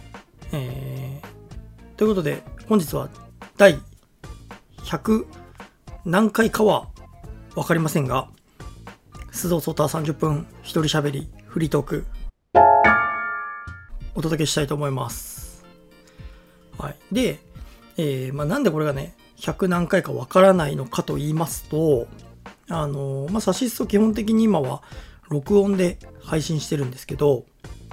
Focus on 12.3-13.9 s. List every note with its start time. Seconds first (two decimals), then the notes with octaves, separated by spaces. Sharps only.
12.55 G#4 C#5 E5 F5 G#5 A5
12.84 D6 F6 G#6 A6 C#7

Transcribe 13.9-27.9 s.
お届けしたいと思います。はい。で、えー、まあ、なんでこれがね、100何回かわからないのかと言いますと、あのー、まあ、サシスト基本的に今は録音で配信してるんですけど、